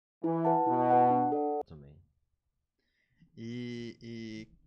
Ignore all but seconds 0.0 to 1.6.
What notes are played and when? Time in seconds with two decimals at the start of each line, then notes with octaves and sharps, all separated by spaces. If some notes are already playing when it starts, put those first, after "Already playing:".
0.23 E3 E4
0.45 B4 F#5 A5
0.67 B2 E4
0.88 B4 F#5 A5
1.10 D4
1.32 A4 D5 F#5